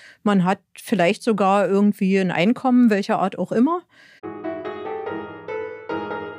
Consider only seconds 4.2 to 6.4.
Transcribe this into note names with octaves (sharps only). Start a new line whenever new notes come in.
G#2 E3 F#4 G#4
E4 F#4
F#4 G#4
G4 A4
G#2 E3 G#4 A#4
A4 B4
G#2 E3 G#4 A#4
G#4 A#4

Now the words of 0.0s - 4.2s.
man hat vielleicht sogar irgendwie ein Einkommen, welcher Art auch immer.